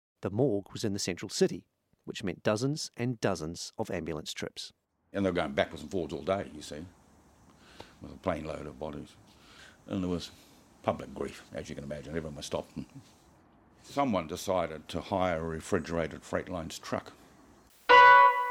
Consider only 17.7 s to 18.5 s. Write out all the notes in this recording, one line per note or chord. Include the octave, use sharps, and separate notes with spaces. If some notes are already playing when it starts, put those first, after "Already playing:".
B4 C#5 B5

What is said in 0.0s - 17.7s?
The morgue was in the central city, which meant dozens and dozens of ambulance trips. And they were going backwards and forwards all day, you see, with a plane load of bodies. And there was public grief, as you can imagine. Everyone was stopped. Someone decided to hire a refrigerated Freightlines truck